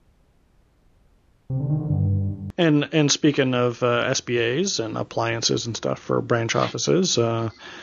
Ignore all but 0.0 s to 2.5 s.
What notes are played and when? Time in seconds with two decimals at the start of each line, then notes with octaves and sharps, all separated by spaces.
1.50 C3
1.60 D3
1.70 D#3
1.79 D3
1.89 G2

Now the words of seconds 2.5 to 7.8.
And and speaking of uh, SBAs and appliances and stuff for branch offices, uh,